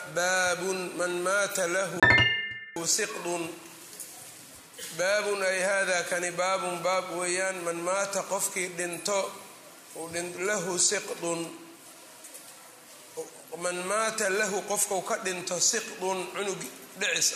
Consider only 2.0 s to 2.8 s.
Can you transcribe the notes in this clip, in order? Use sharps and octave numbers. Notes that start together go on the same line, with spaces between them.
A6
C7
F7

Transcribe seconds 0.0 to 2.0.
bab man mata lah